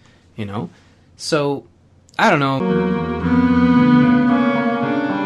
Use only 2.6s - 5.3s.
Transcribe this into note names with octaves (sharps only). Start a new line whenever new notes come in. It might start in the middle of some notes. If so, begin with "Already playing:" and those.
Already playing: F#3 A#3
E2
E2
F2 B3
F2
D2
C#3
A#3 C#4
A#3
C#3 D4
G3